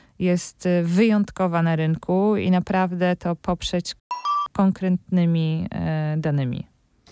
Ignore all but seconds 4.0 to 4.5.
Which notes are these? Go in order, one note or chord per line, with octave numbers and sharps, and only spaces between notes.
B5
D6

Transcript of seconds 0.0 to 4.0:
jest e, wyjątkowa na rynku i naprawdę to poprzeć